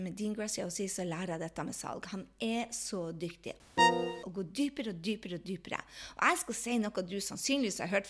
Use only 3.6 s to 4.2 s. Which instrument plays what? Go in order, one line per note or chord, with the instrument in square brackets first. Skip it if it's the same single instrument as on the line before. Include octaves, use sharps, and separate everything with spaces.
[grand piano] F3 B3 F4 A#4 [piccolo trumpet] A#5